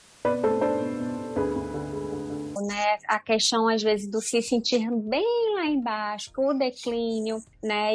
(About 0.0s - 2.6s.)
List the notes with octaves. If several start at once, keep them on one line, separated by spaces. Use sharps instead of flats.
B2 B4 D5
A3 A4 C5
D4 A4 C5
B2
B2
B2
D2 G#4 B4
D2
D3
G#3
D3
D3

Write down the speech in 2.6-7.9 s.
né? A questão às vezes do se sentir bem lá embaixo, o declínio, né?